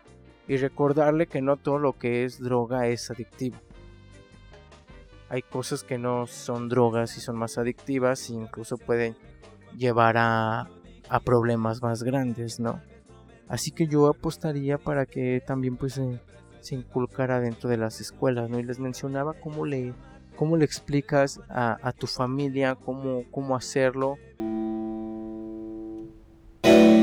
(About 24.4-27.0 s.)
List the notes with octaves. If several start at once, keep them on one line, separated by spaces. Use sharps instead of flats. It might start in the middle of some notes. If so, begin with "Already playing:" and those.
Already playing: A2
A2 F#3 A3 D4 B4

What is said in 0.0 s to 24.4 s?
Y recordarle que no todo lo que es droga es adictivo. Hay cosas que no son drogas y son más adictivas e incluso pueden llevar a, a problemas más grandes, ¿no? Así que yo apostaría para que también pues se, inculcara dentro de las escuelas, ¿no? Y les mencionaba cómo le, cómo le explicas a, a tu familia cómo, cómo hacerlo,